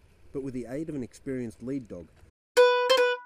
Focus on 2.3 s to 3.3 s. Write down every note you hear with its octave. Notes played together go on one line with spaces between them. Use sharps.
B4
C5
B4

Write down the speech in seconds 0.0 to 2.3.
But with the aid of an experienced lead dog,